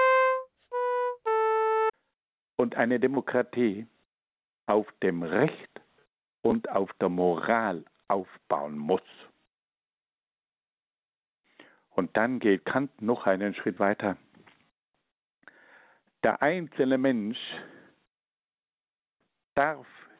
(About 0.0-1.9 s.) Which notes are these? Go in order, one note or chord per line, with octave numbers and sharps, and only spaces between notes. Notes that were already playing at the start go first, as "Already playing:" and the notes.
Already playing: C5
B4
A4